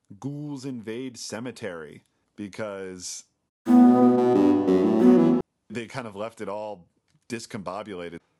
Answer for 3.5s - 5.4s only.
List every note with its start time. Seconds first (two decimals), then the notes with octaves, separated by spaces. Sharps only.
3.67 A2 B3
3.84 B2
4.01 B2
4.17 B2
4.34 G2
4.67 F#2
4.84 A2
5.00 F#3 B3
5.17 E3